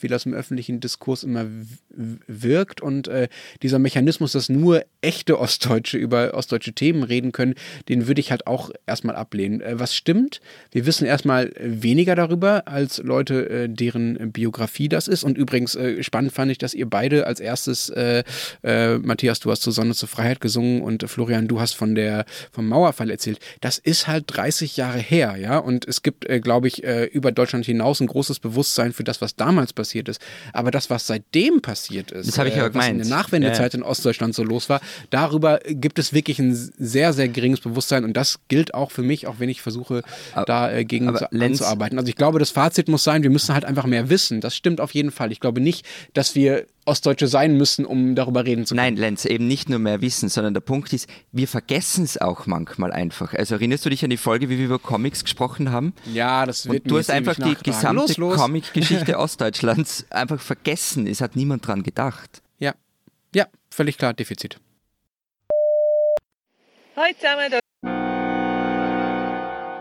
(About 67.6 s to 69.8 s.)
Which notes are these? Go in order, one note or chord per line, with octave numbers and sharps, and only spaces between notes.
B1 D#3 F3 F#5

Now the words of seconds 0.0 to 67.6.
wie das im öffentlichen Diskurs immer wirkt. Und äh, dieser Mechanismus, dass nur echte Ostdeutsche über ostdeutsche Themen reden können, den würde ich halt auch erstmal ablehnen. Äh, was stimmt? Wir wissen erstmal weniger darüber als Leute, äh, deren Biografie das ist. Und übrigens äh, spannend fand ich, dass ihr beide als erstes, äh, äh, Matthias, du hast zur Sonne zur Freiheit gesungen und Florian, du hast von der vom Mauerfall erzählt. Das ist halt 30 Jahre her, ja. Und es gibt, glaube ich, über Deutschland hinaus ein großes Bewusstsein für das, was damals passiert ist. Aber das, was seitdem passiert ist, das ich äh, was gemeint. in der Nachwendezeit ja. in Ostdeutschland so los war, darüber gibt es wirklich ein sehr, sehr geringes Bewusstsein und das gilt auch für mich, auch wenn ich versuche, aber, da äh, gegen zu, anzuarbeiten. Also ich glaube, das Fazit muss sein, wir müssen halt einfach mehr wissen. Das stimmt auf jeden Fall. Ich glaube nicht, dass wir Ostdeutsche sein müssen, um darüber reden zu können. Nein, Lenz, eben nicht nur mehr wissen, sondern der Punkt ist, wir vergessen es auch manchmal einfach. Also erinnerst du dich an die Folge, wie wir über Comics gesprochen haben? Ja, das wird Und du hast einfach die gesamte Comic-Geschichte Ostdeutschlands einfach vergessen. Es hat niemand dran gedacht. Ja, ja, völlig klar, Defizit. Hallo zusammen, hier